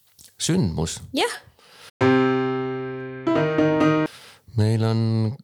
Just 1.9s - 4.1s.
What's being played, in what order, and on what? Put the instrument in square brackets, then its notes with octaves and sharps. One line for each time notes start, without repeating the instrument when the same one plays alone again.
[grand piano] C3 C4
E4
D#3 D#4
D#3 D#4
D#3 D#4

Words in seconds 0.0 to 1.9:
sündmus? jah.